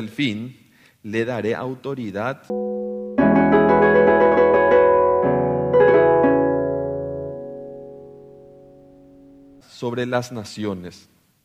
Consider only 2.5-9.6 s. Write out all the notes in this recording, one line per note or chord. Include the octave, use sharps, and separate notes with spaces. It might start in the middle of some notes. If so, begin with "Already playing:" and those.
Already playing: G#3 F#4 B4
E2 E3 G#3 C#4 F#4
C#4 F#4
E4 G#4
F#4 B4
G#4 C#5
F#4 B4
E4 G#4
F#4 B4
C#5
F#4 B4
G#4 C#5
F#4 B4
E2 C#3 F#3
B4
G#4
F#4
E4 G#4
C#4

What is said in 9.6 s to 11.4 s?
sobre las naciones,